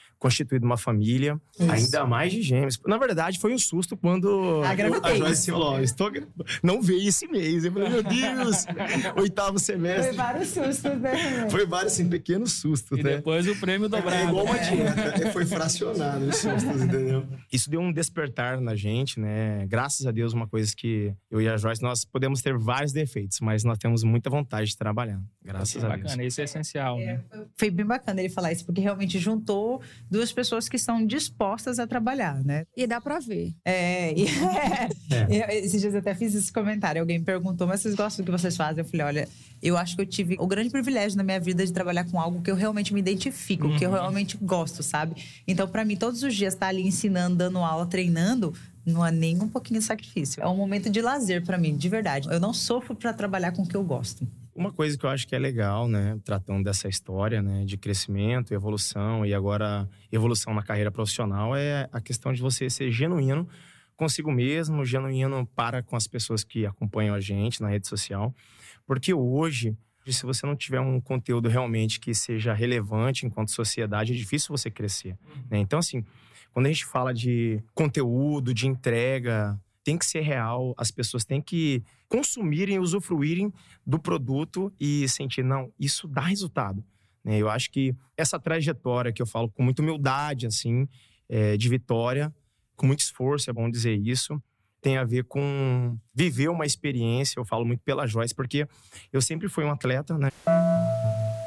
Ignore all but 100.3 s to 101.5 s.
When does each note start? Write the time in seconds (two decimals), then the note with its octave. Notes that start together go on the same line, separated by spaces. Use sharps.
100.47 F3 E5
100.76 A#2
101.04 A2